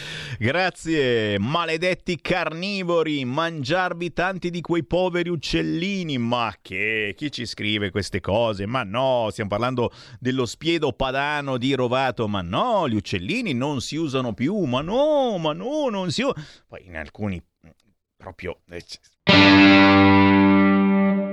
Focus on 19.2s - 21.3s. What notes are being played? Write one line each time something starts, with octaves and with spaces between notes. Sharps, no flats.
G3 D4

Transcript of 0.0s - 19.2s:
Grazie, maledetti carnivori, mangiarvi tanti di quei poveri uccellini. Ma che? Chi ci scrive queste cose? Ma no, stiamo parlando dello spiedo padano di Rovato. Ma no, gli uccellini non si usano più. Ma no, ma no, non si. Poi in alcuni proprio... eh,